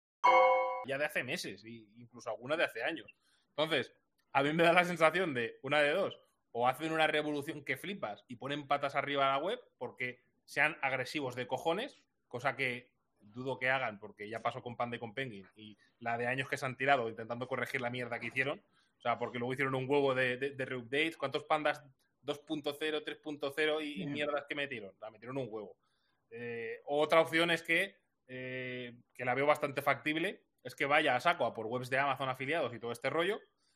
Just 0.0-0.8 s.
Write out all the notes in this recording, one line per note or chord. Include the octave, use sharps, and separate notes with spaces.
C5 F#5 G5 B5 C#6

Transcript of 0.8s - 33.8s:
ya de hace meses, e incluso alguna de hace años. Entonces, a mí me da la sensación de una de dos, o hacen una revolución que flipas y ponen patas arriba a la web porque sean agresivos de cojones, cosa que dudo que hagan porque ya pasó con Panda y con Penguin y la de años que se han tirado intentando corregir la mierda que hicieron, o sea, porque luego hicieron un huevo de, de, reupdates, ¿cuántos pandas 2.0, 3.0 y, mierdas que metieron. La metieron un huevo. Eh, otra opción es que, eh, que la veo bastante factible, es que vaya a saco a por webs de Amazon afiliados y todo este rollo,